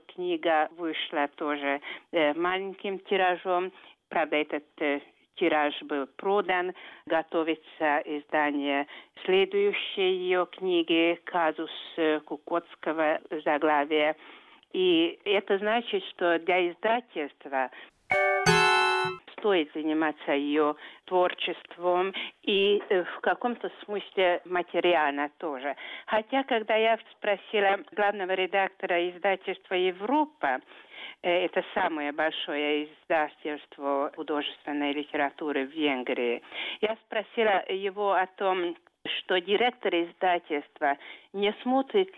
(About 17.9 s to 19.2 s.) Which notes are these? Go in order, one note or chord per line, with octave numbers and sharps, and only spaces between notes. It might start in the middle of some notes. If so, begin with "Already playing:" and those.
G4 D5 F#5
F#4 G#4 F#5 A5 C6 E6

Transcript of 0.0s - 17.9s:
книга вышла тоже э, маленьким тиражом. Правда, этот тираж был продан. Готовится издание следующей ее книги «Казус э, Кукотского заглавия». И это значит, что для издательства